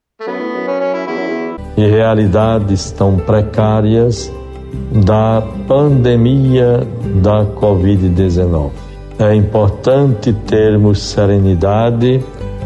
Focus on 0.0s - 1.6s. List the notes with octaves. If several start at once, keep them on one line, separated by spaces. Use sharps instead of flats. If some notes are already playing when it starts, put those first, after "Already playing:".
A3
F#2 B3
A2
F#2
C#4
C#4
E4
E2 E4
F#2
E2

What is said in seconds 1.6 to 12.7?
e realidades tão precárias da pandemia da Covid-19. É importante termos serenidade